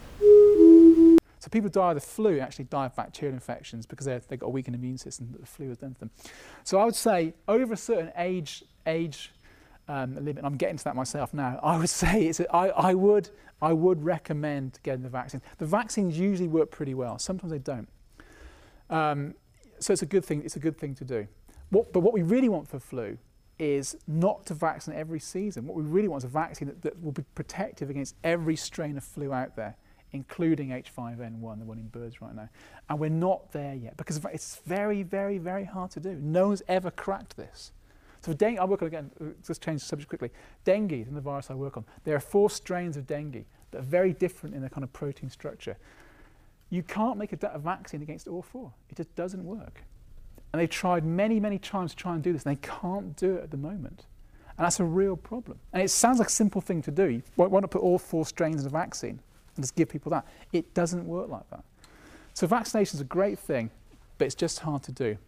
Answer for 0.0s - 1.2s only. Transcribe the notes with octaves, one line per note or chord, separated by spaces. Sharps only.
G#4
E4
E4